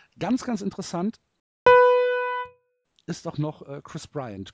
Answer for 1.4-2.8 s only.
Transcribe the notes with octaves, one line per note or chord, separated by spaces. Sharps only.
B4